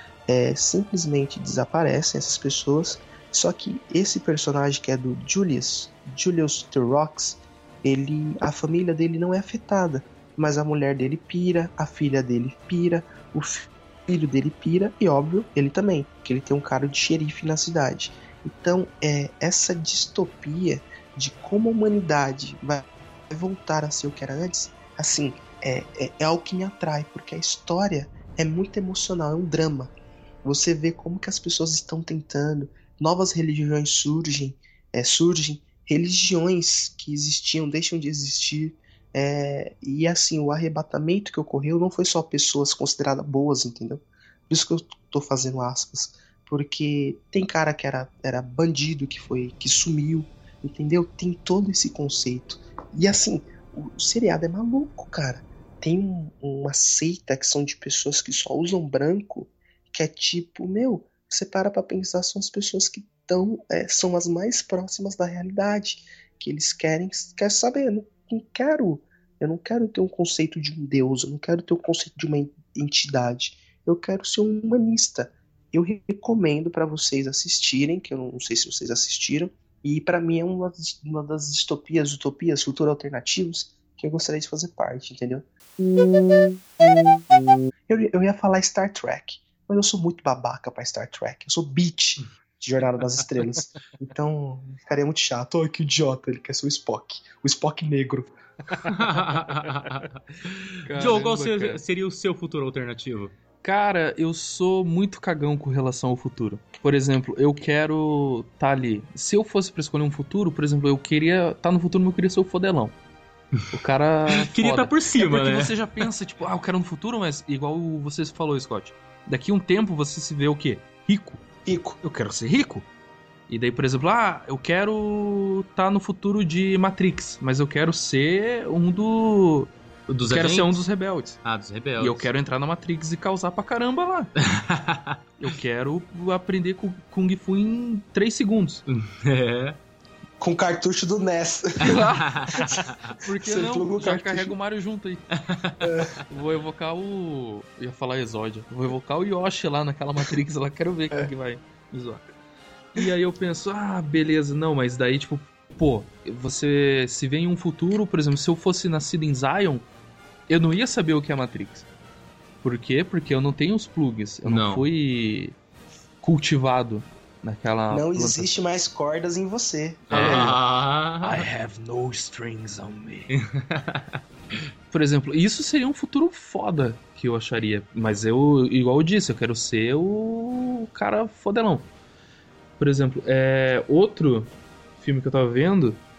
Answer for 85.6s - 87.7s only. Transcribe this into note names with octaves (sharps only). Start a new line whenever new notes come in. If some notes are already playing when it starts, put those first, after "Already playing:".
F#3
B4
D5
D5
E3 E5
F#5
E5
G5
C3 F#5
G5